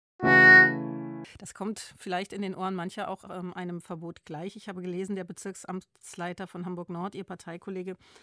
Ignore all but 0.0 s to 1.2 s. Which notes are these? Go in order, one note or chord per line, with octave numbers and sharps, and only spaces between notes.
C#3 E3 A3 C#4 E4 F#4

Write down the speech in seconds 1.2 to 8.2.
Das kommt vielleicht in den Ohren mancher auch ähm, einem Verbot gleich. Ich habe gelesen, der Bezirksamtsleiter von Hamburg Nord, Ihr Parteikollege